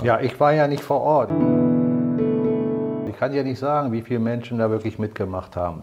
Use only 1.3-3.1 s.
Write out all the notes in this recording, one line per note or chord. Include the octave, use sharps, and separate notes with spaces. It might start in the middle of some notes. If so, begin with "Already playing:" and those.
Already playing: G2 D3 E3 E4
B2 B3
A3
A3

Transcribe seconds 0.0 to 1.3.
ja. ich war ja nicht vor Ort.